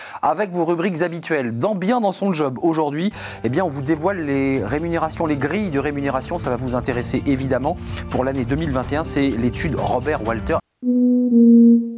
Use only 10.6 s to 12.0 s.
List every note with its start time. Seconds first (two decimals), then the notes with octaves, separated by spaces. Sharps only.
10.84 B3
11.31 A#3